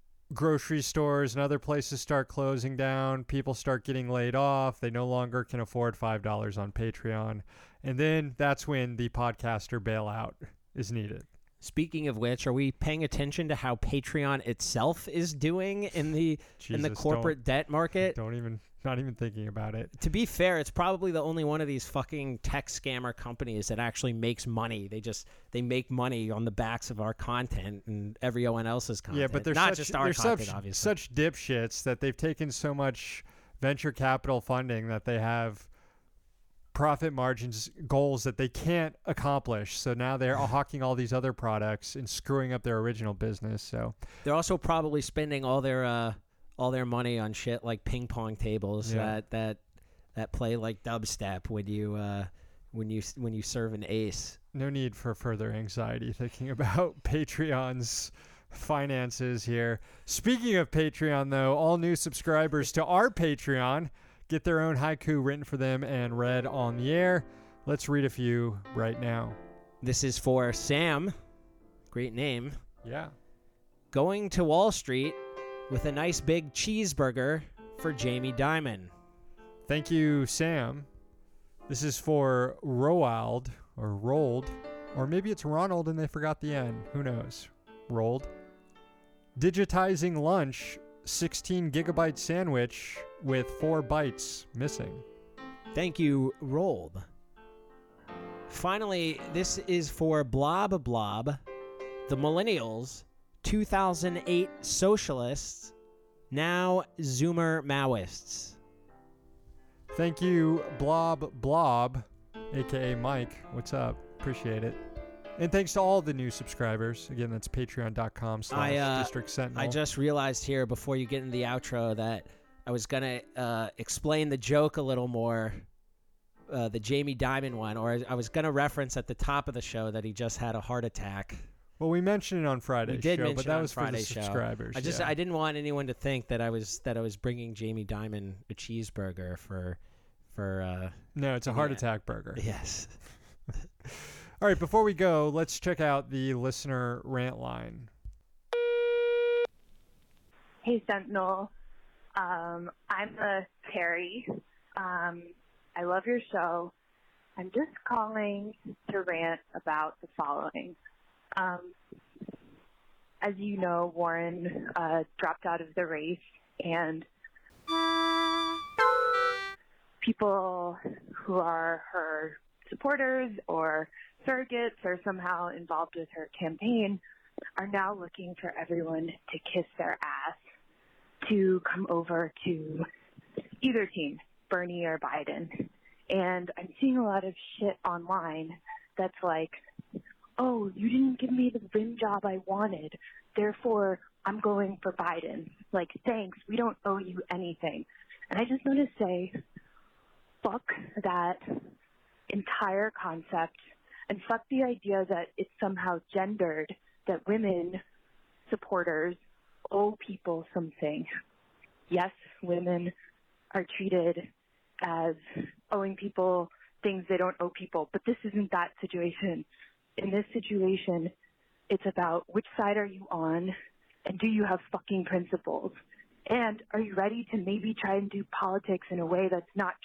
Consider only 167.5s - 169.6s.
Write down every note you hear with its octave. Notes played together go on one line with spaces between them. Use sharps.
E4 D6
A4 B4 C5 C6 E6
G4